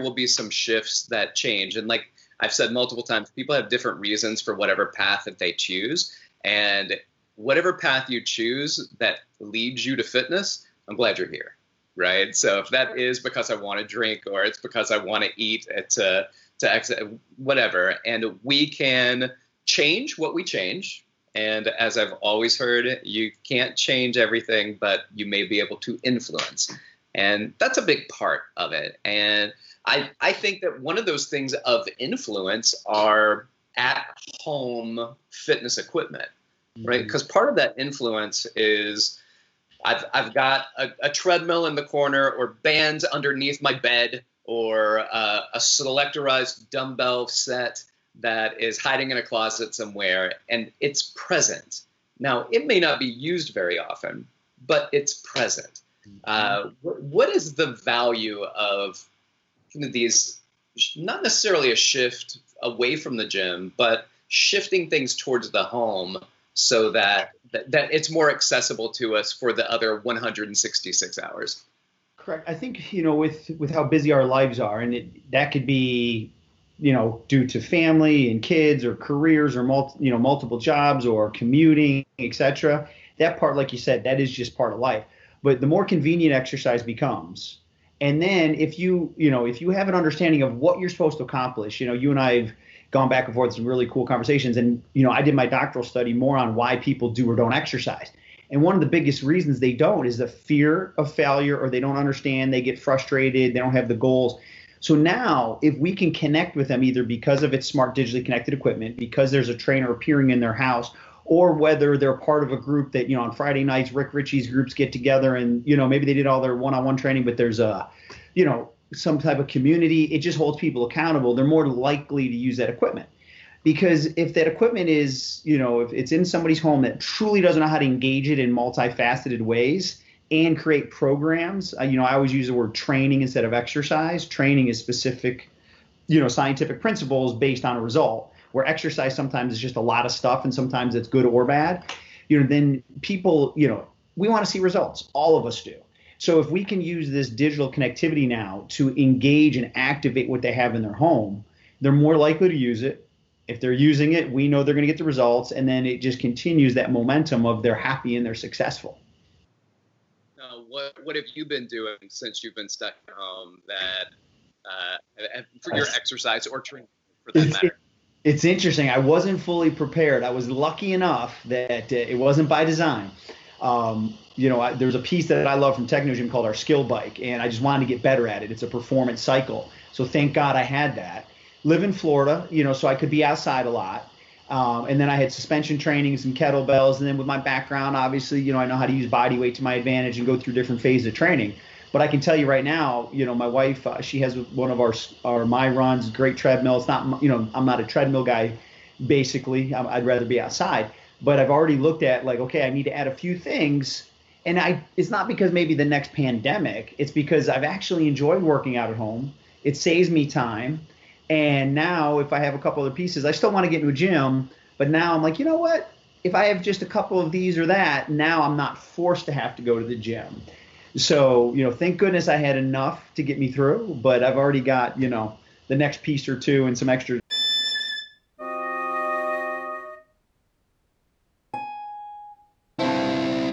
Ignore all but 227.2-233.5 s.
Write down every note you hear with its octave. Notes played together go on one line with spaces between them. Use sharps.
A6
F3 C4 F#4 D#5
G#5
G2 F3 C4 E4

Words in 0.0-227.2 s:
will be some shifts that change and like I've said multiple times, people have different reasons for whatever path that they choose. And whatever path you choose that leads you to fitness, I'm glad you're here. Right. So if that is because I want to drink or it's because I want uh, to eat to, to exit, whatever, and we can change what we change. And as I've always heard, you can't change everything, but you may be able to influence. And that's a big part of it. And I, I think that one of those things of influence are at home fitness equipment, right? Because mm-hmm. part of that influence is I've, I've got a, a, treadmill in the corner or bands underneath my bed or uh, a selectorized dumbbell set that is hiding in a closet somewhere and it's present. Now, it may not be used very often, but it's present. Mm-hmm. Uh, what is the value of these not necessarily a shift away from the gym, but shifting things towards the home so that, that, that it's more accessible to us for the other 166 hours. Correct. I think you know with with how busy our lives are, and it, that could be you know due to family and kids or careers or multi, you know multiple jobs or commuting, etc. That part, like you said, that is just part of life. But the more convenient exercise becomes, and then if you, you know, if you have an understanding of what you're supposed to accomplish, you know, you and I have gone back and forth some really cool conversations. And, you know, I did my doctoral study more on why people do or don't exercise. And one of the biggest reasons they don't is the fear of failure or they don't understand, they get frustrated, they don't have the goals. So now, if we can connect with them either because of its smart digitally connected equipment, because there's a trainer appearing in their house, or whether they're part of a group that you know on Friday nights Rick Richey's groups get together and you know maybe they did all their one-on-one training but there's a you know some type of community. It just holds people accountable. They're more likely to use that equipment. Because if that equipment is you know if it's in somebody's home that truly doesn't know how to engage it in multifaceted ways and create programs uh, you know I always use the word training instead of exercise. Training is specific you know scientific principles based on a result where exercise sometimes is just a lot of stuff and sometimes it's good or bad, you know, then people, you know, we want to see results. All of us do. So if we can use this digital connectivity now to engage and activate what they have in their home, they're more likely to use it. If they're using it, we know they're going to get the results, and then it just continues that momentum of they're happy and they're successful. Uh, what what have you been doing since you've been stuck at home that uh, for your exercise or training for that matter? It's interesting. I wasn't fully prepared. I was lucky enough that uh, it wasn't by design. Um, you know, I, there's a piece that I love from Technogym called our skill bike, and I just wanted to get better at it. It's a performance cycle. So thank God I had that. Live in Florida, you know, so I could be outside a lot. Um, and then I had suspension training, some kettlebells, and then with my background, obviously, you know, I know how to use body weight to my advantage and go through different phases of training. But I can tell you right now, you know, my wife, uh, she has one of our our MyRuns, great treadmill. It's not, you know, I'm not a treadmill guy, basically. I'd rather be outside. But I've already looked at like, okay, I need to add a few things, and I it's not because maybe the next pandemic. It's because I've actually enjoyed working out at home. It saves me time, and now if I have a couple other pieces, I still want to get into a gym. But now I'm like, you know what? If I have just a couple of these or that, now I'm not forced to have to go to the gym. So, you know, thank goodness I had enough to get me through, but I've already got, you know, the next piece or two and some extra